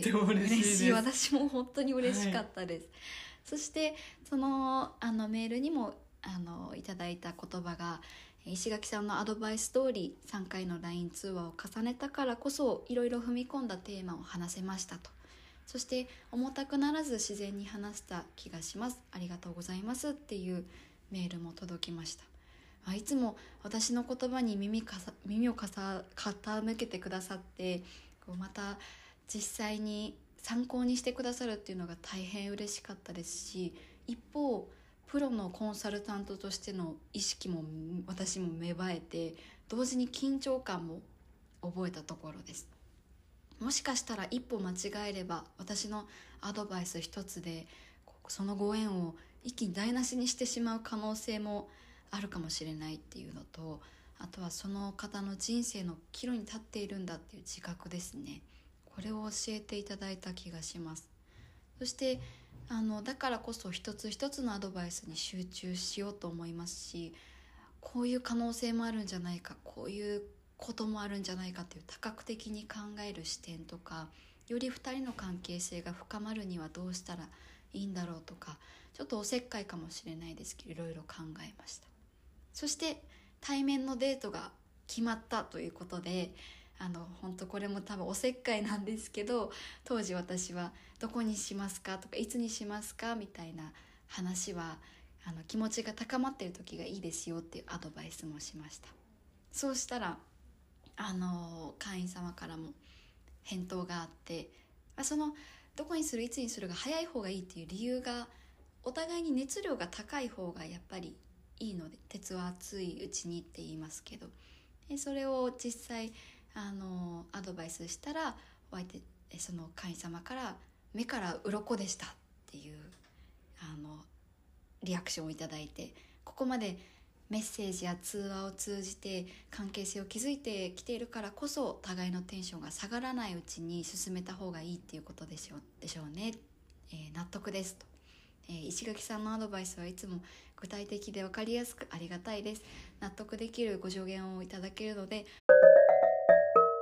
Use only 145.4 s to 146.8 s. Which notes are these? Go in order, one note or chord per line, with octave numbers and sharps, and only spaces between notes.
C5 D5
C#5 D#5
D5 E5
E5 F#5
E5 F#5
D5 E5
A#4